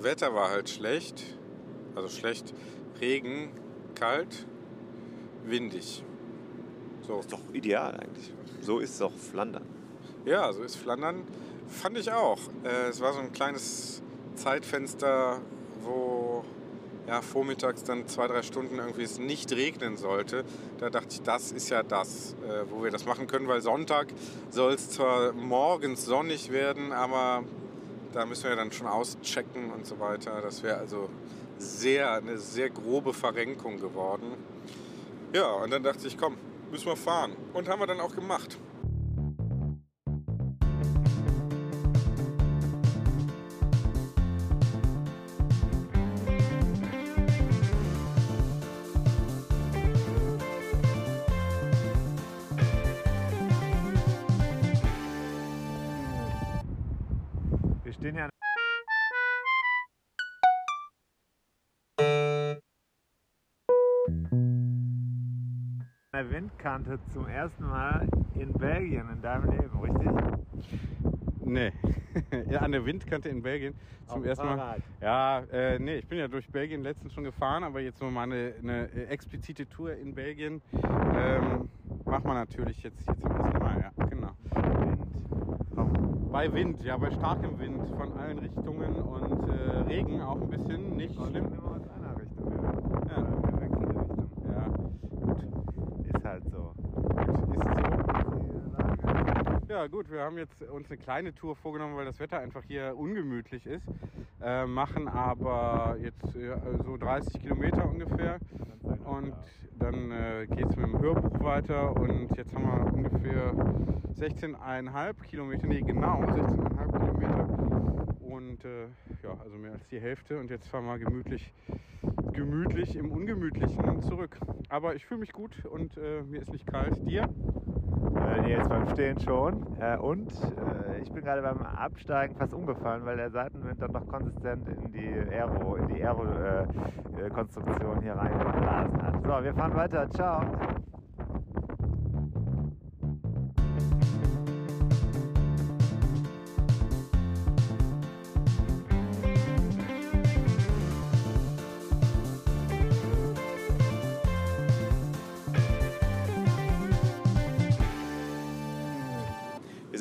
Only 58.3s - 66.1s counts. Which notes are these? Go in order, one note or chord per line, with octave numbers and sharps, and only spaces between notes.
G#5
A#4
A5
B4
C6
B5
F#6
F#5
D6
D3
B4
E2
B2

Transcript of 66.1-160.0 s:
der Windkante zum ersten Mal in Belgien in deinem Leben, richtig? Nee, ja, an der Windkante in Belgien zum ersten Mal. Ja, äh, nee, ich bin ja durch Belgien letztens schon gefahren, aber jetzt mal eine, eine explizite Tour in Belgien ähm, macht man natürlich jetzt hier zum ersten Mal, ja, genau. Wind. Bei Wind, ja, bei starkem Wind von allen Richtungen und äh, Regen auch ein bisschen, nicht schlimm. Immer aus einer Richtung, ja. ja halt so. Ist so. Ja gut, wir haben jetzt uns eine kleine Tour vorgenommen, weil das Wetter einfach hier ungemütlich ist. Äh, machen aber jetzt äh, so 30 Kilometer ungefähr. Und dann äh, geht es mit dem Hörbuch weiter und jetzt haben wir ungefähr 16,5 Kilometer, nee genau 16,5 Kilometer und äh, ja, also mehr als die Hälfte und jetzt fahren wir gemütlich gemütlich im Ungemütlichen zurück. Aber ich fühle mich gut und äh, mir ist nicht kalt. Dir? Äh, jetzt beim Stehen schon. Äh, und äh, ich bin gerade beim Absteigen fast umgefallen, weil der Seitenwind dann doch konsistent in die Aero, in die Aero-Konstruktion hier reingeblasen hat. So, wir fahren weiter. Ciao.